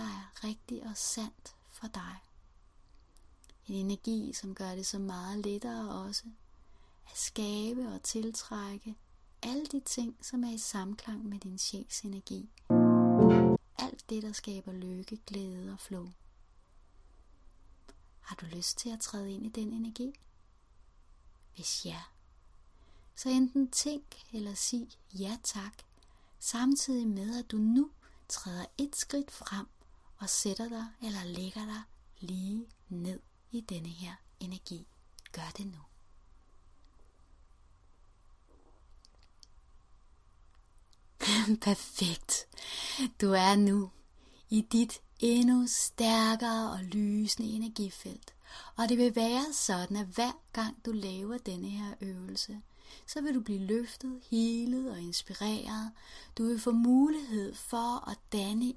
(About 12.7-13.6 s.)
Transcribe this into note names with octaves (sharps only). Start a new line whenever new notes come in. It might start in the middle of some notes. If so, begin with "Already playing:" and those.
Already playing: A#2 F3 C4 D#4
F2 C3 F#3 A3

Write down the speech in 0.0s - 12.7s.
er rigtigt og sandt for dig. En energi, som gør det så meget lettere også at skabe og tiltrække alle de ting, som er i samklang med din sjæls energi.